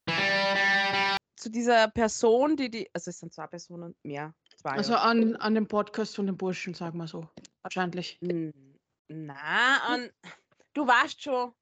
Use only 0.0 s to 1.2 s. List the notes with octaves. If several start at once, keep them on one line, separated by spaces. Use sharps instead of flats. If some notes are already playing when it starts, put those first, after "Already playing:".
E3
G3
G3
G3